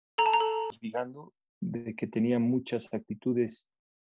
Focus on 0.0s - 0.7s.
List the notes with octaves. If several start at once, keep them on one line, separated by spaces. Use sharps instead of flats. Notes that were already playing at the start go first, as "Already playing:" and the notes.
A4 A#5
A5
A#5
A4